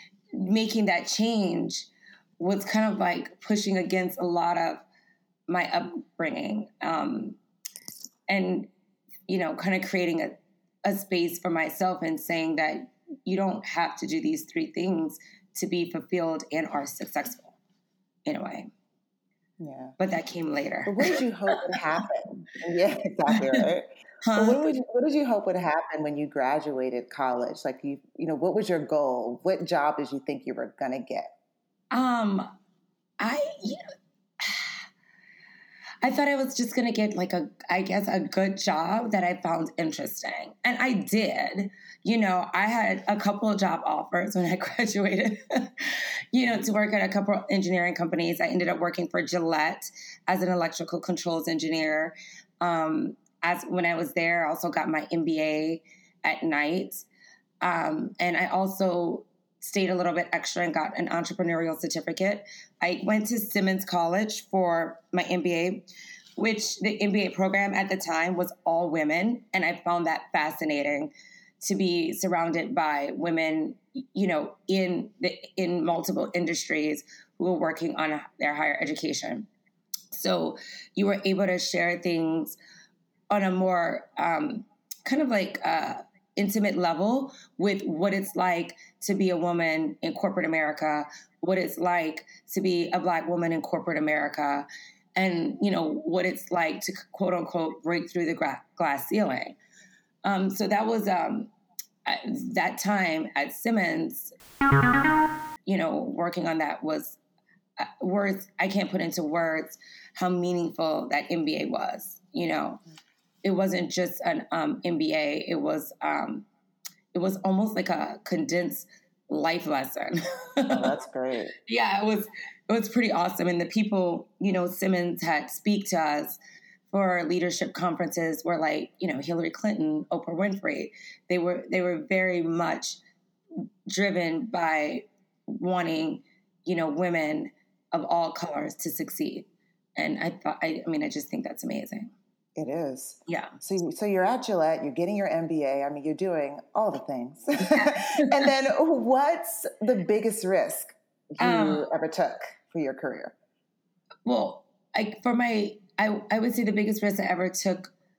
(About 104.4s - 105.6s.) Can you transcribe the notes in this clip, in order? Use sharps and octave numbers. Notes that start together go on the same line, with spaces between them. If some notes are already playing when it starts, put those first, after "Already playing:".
C#4
C#3
B3
C#4
D#4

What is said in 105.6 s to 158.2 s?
You know, working on that was uh, words I can't put into words how meaningful that MBA was. You know, it wasn't just an um, MBA; it was um, it was almost like a condensed life lesson. oh, that's great. yeah, it was it was pretty awesome. And the people, you know, Simmons had speak to us for leadership conferences were like, you know, Hillary Clinton, Oprah Winfrey. They were they were very much driven by wanting, you know, women of all colors to succeed. And I thought I, I mean, I just think that's amazing. It is. Yeah. So, so you're at Gillette, you're getting your MBA. I mean, you're doing all the things. and then what's the biggest risk you um, ever took for your career? Well, I, for my, I, I would say the biggest risk I ever took